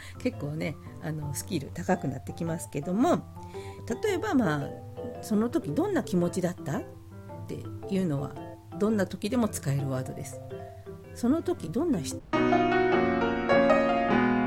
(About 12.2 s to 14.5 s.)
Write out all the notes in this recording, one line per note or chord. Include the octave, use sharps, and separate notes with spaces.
B2 F#3 B3 D#4
F4
F#4
F#2 F3 A#3 C#4 F#4
A#4
C#3 F3 A#3 C#5
D#5
F5
B2 G#3 B3